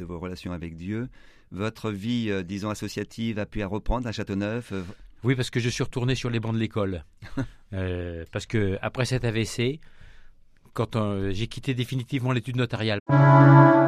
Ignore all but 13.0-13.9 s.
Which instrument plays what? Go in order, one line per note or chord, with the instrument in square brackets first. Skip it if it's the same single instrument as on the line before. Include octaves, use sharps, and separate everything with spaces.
[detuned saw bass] C#3 [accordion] C#4 E4 [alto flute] D4